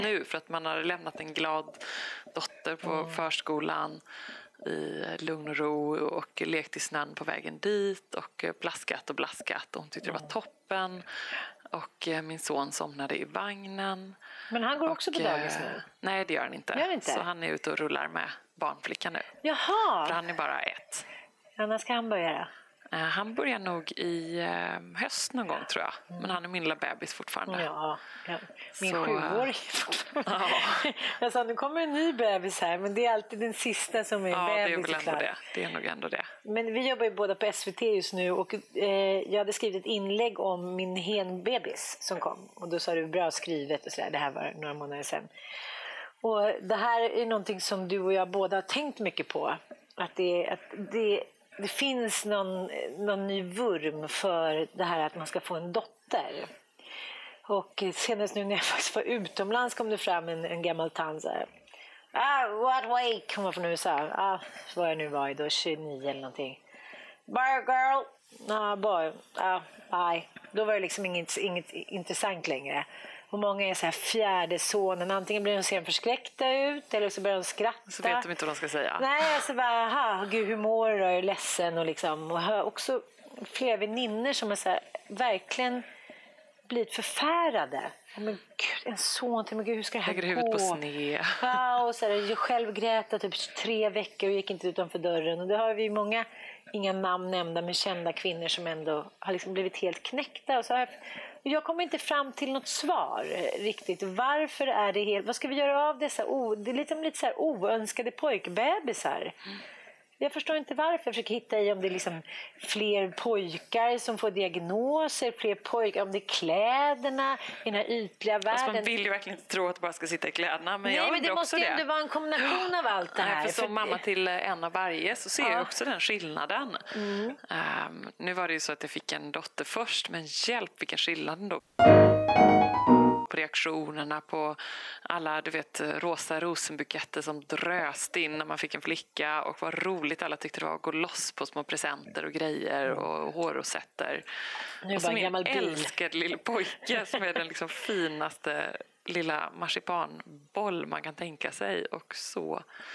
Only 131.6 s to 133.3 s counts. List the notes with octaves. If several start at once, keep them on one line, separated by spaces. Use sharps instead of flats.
F5
G#1 G#2 F#3 A#3 D#5
G#5
G#1 G#2 F#3 A#3 F#5
F#5
G#5
B5
B1 B2 F#3 A#3 A#5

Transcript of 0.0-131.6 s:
nu för att man har lämnat en glad dotter på mm. förskolan i lugn och ro och lekt i snön på vägen dit och plaskat och blaskat och hon tyckte det var toppen. Och eh, min son somnade i vagnen. Men han går också och, på dagis nu? Eh, nej, det gör han inte. Gör inte. Så han är ute och rullar med barnflickan nu. Jaha! För han är bara ett. Ja, när ska han börja då? Eh, han börjar nog i eh, höst någon gång tror jag. Men han är min lilla bebis fortfarande. Ja, ja. min så, sjuåring fortfarande. Ja. jag sa nu kommer en ny bebis här men det är alltid den sista som är ja, bebis. Det är väl ändå det. Det är nog ändå det. Men vi jobbar ju båda på SVT just nu och eh, jag hade skrivit ett inlägg om min henbebis som kom. Och då sa du bra skrivet och sådär. Det här var några månader sedan. Och det här är någonting som du och jag båda har tänkt mycket på. Att det, att det det finns någon, någon ny vurm för det här att man ska få en dotter. Och senast nu när jag faktiskt var utomlands kom det fram en, en gammal tant så här. Ah, what wake? Hon var från USA. Ah, vad jag nu var i då, 29 eller någonting. Bye girl. Ah, boy. Ah, bye. Då var det liksom inget, inget intressant längre. Och många är så här fjärde sonen. Antingen blir de sen förskräckta ut eller så börjar de skratta. Så vet de inte vad de ska säga. Nej, alltså bara, aha, gud hur mår du? Jag är ledsen och liksom. Och också flera väninnor som är så här, verkligen blivit förfärade. Men gud, en son till, men gud hur ska det här Lägger gå? huvudet på sned. Ja, och så här, jag själv grät typ tre veckor och gick inte utanför dörren. Och det har vi många, inga namn nämnda, men kända kvinnor som ändå har liksom blivit helt knäckta. Och så här, jag kommer inte fram till något svar riktigt. Varför är det helt... Vad ska vi göra av dessa o, det är lite, lite så här oönskade pojkbebisar? Mm. Jag förstår inte varför. Jag försöker hitta i om det är liksom fler pojkar som får diagnoser, fler pojkar, om det är kläderna i den här ytliga världen. Alltså man vill ju verkligen inte tro att det bara ska sitta i kläderna. Men Nej, jag men det måste ju det. vara en kombination av allt det här. Nej, för som för... mamma till en av varje så ser ja. jag också den skillnaden. Mm. Um, nu var det ju så att jag fick en dotter först, men hjälp vilken skillnad då